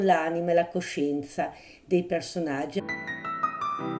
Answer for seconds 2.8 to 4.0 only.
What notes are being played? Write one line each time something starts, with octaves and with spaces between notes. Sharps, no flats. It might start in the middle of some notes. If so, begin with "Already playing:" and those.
Already playing: G2 E3 A3 C#4
B6
A#6
E6
D#6
D6
C3 E3 G3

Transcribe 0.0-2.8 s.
l'anima e la coscienza dei personaggi.